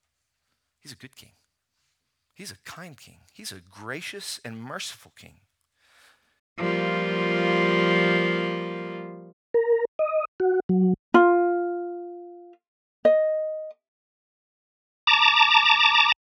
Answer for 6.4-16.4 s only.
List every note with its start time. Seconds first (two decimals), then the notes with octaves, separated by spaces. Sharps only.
6.58 F3 G3 A#3 F4
9.54 A#4
9.99 D#5
10.40 F#4
10.69 F#3
11.14 F4
13.05 D#5
15.07 A5 A#5 D6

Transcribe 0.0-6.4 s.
He's a good king. He's a kind king. He's a gracious and merciful king.